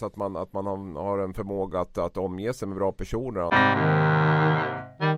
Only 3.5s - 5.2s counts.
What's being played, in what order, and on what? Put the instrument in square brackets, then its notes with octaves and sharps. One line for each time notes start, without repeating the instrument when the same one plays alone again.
[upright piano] G#2 C3 A#6 [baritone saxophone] G3
[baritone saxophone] D#2 [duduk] D#3
[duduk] D#3 [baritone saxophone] G3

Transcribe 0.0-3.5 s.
Att man, att man har en förmåga att, att omge sig med bra personer och